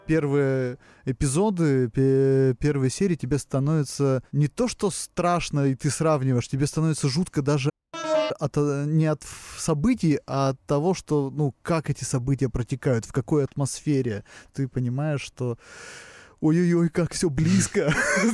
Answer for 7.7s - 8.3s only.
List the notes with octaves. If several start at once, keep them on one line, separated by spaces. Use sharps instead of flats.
E4
D#4
C4 D4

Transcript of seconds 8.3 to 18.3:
от, не от событий, а от того, что, ну, как эти события протекают, в какой атмосфере. Ты понимаешь, что ой-ой-ой, как все близко.